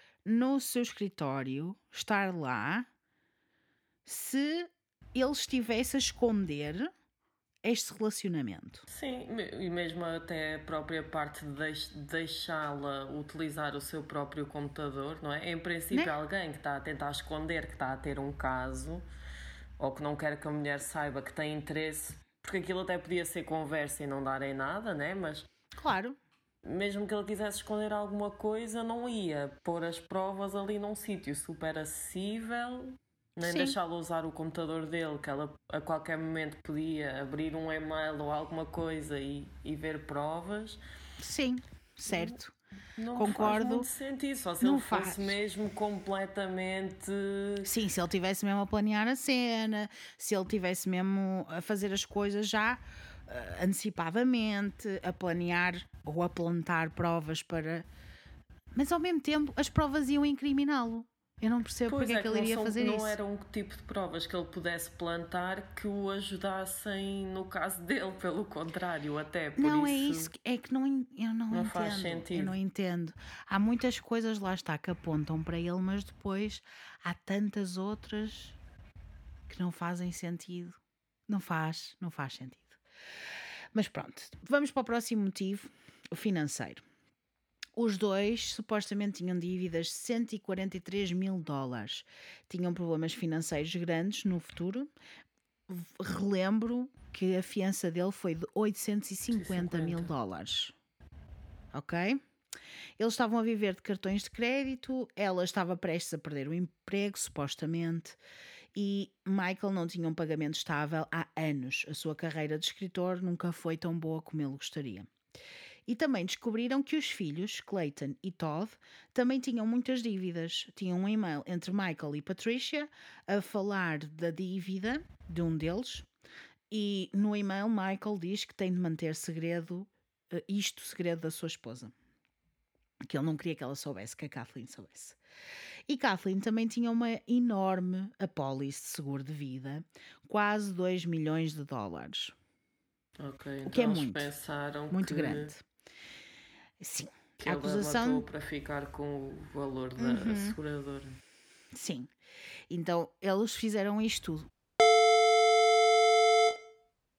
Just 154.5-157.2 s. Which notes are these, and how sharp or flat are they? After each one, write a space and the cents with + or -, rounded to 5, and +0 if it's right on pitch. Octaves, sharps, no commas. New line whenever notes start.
A4 +0 F5 +0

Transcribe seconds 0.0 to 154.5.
no seu escritório, estar lá, se ele estivesse a esconder este relacionamento? Sim, e mesmo até a própria parte de deix- deixá-la utilizar o seu próprio computador, não é? Em princípio, Né? alguém que está a tentar esconder que está a ter um caso ou que não quer que a mulher saiba que tem interesse, porque aquilo até podia ser conversa e não dar em nada, né? Mas Claro, mesmo que ele quisesse esconder alguma coisa, não ia pôr as provas ali num sítio super acessível, nem deixá-la usar o computador dele, que ela a qualquer momento podia abrir um e-mail ou alguma coisa e, e ver provas. sim, certo. Não Concordo. faz muito sentido, só se Não ele fosse faz. mesmo completamente. Sim, se ele tivesse mesmo a planear a cena, se ele tivesse mesmo a fazer as coisas já eh, antecipadamente, a planear ou a plantar provas para. Mas ao mesmo tempo as provas iam incriminá-lo. Eu não percebo Pois porque é é, que que ele não, iria são- fazer não isso. era um tipo de provas que ele pudesse plantar que o ajudassem no caso dele, pelo contrário, até por Não é isso. isso, que- é que não, eu não, não entendo. faz Eu sentido. não entendo. Há muitas coisas lá está que apontam para ele, mas depois há tantas outras que não fazem sentido. Não faz, não faz sentido. Mas pronto, vamos para o próximo motivo, o financeiro. Os dois supostamente tinham dívidas de 143 mil dólares. Tinham problemas financeiros grandes no futuro. Relembro que a fiança dele foi de 850 mil 850. dólares. Ok? Eles estavam a viver de cartões de crédito, ela estava prestes a perder o emprego, supostamente, e Michael não tinha um pagamento estável há anos. A sua carreira de escritor nunca foi tão boa como ele gostaria. E também descobriram que os filhos, Clayton e Todd, também tinham muitas dívidas. Tinham um e-mail entre Michael e Patricia a falar da dívida de um deles. E no e-mail, Michael diz que tem de manter segredo, eh, isto segredo da sua esposa. Que ele não queria que ela soubesse, que a Kathleen soubesse. E Kathleen também tinha uma enorme apólice de seguro de vida, quase 2 milhões de dólares. Ok, então O que é eles muito, pensaram Muito que, grande. Sim. que a ela acusação. matou para ficar com o valor da Uhum. seguradora. Sim. Então eles fizeram isto tudo.